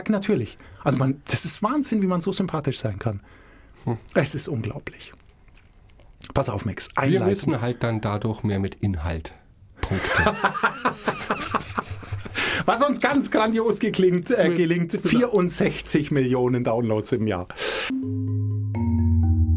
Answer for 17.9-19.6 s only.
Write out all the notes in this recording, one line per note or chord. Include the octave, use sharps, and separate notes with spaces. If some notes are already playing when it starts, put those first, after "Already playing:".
Already playing: C4
G#2
G#2
G#2
F2 A#3
F2
D#2